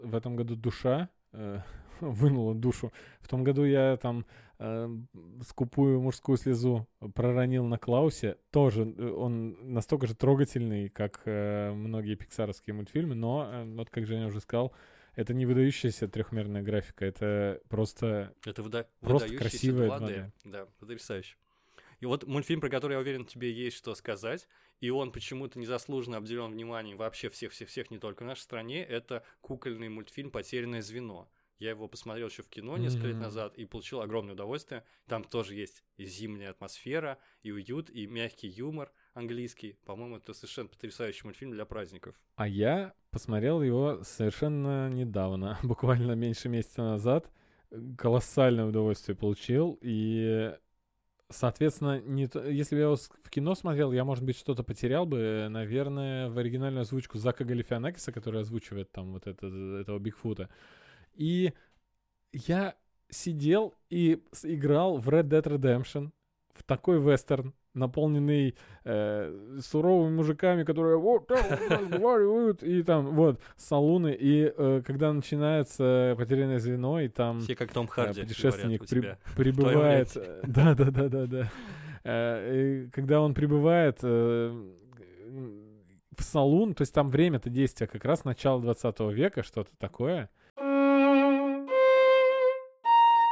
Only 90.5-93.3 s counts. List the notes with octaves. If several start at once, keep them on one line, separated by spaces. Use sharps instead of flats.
C#4
C5
A#5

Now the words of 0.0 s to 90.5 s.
В этом году душа вынула душу. В том году я там э, скупую мужскую слезу проронил на Клаусе. Тоже э, он настолько же трогательный, как э, многие пиксаровские мультфильмы, но, э, вот как Женя уже сказал, это не выдающаяся трехмерная графика, это просто... Это выда- Просто красивая 2D. 2D. Да, потрясающе. И вот мультфильм, про который, я уверен, тебе есть что сказать, и он почему-то незаслуженно обделен вниманием вообще всех-всех-всех, не только в нашей стране, это кукольный мультфильм «Потерянное звено». Я его посмотрел еще в кино несколько лет Мгм. назад и получил огромное удовольствие. Там тоже есть и зимняя атмосфера, и уют, и мягкий юмор английский. По-моему, это совершенно потрясающий мультфильм для праздников. А я посмотрел его совершенно недавно, буквально меньше месяца назад. Колоссальное удовольствие получил. И, соответственно, не то- если бы я его в кино смотрел, я, может быть, что-то потерял бы. Наверное, в оригинальную озвучку Зака Галифианакиса, который озвучивает там вот это, этого Бигфута. И я сидел и играл в Red Dead Redemption, в такой вестерн, наполненный э, суровыми мужиками, которые вот вот разговаривают, и там вот салуны, и э, когда начинается потерянное звено, и там Все как Том э, Харди путешественник говорят у при- прибывает, э, да, да, да, да, да, Э, и когда он прибывает э, в салун, то есть там время-то действия как раз начало 20 века, что-то такое.